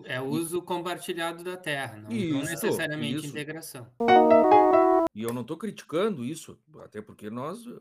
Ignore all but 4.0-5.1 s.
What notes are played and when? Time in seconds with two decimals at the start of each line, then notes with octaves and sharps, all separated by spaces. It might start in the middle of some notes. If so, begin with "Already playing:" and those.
Already playing: A#3
4.08 F#4 F#5
4.16 D#4
4.30 E5
4.44 F#4
4.51 G#4 G#5
4.73 E4 E5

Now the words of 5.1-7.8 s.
E eu não estou criticando isso, até porque nós